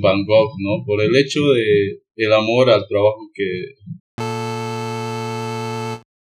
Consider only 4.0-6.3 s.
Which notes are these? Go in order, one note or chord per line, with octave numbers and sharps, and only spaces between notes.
A#2 A4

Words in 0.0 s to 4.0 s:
Van Gogh, ¿no? Por el hecho de el amor al trabajo que,